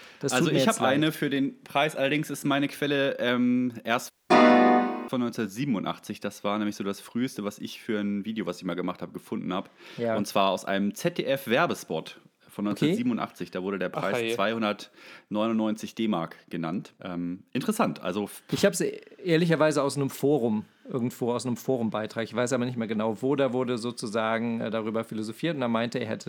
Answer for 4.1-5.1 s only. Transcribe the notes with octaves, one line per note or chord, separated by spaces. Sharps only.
G3 A3 B3 D#4 F4 F#4